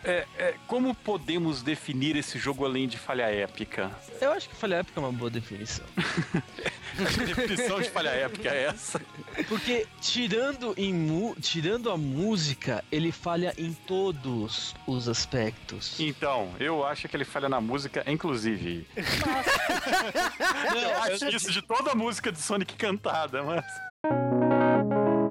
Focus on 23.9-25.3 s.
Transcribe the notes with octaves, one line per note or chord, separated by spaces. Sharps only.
D#4
B2 C#4
B2
D#4
B2 C#4
D#4
G#3 C#4
C#4
G#3
E4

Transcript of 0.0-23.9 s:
É, é, como podemos definir esse jogo além de falha épica? Eu acho que falha época é uma boa definição. A definição de falha épica é essa. Porque tirando, em mu- tirando a música, ele falha em todos os aspectos. Então, eu acho que ele falha na música, inclusive. Eu eu- acho isso de toda a música de Sonic cantada, mas.